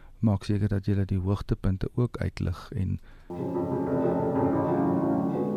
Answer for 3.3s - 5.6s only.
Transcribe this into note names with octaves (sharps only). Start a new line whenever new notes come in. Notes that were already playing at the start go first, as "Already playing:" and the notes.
Already playing: F2
C#3 F3
F2
C#3 F3
F1
F2 C#3
F1
F2 C#3
A1
A2 F#3 C#4 F4
A1
A2 F#3 C#4 F4
D3
G#3 B3 F#4 A4